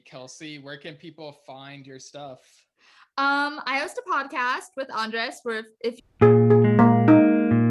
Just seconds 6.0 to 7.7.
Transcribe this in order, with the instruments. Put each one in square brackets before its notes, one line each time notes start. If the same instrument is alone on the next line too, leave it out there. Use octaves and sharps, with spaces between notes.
[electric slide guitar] A#2 [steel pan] G#4
[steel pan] G#4
[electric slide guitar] G#3
[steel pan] A#3
[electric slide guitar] A#3 [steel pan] D#4
[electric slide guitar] A#2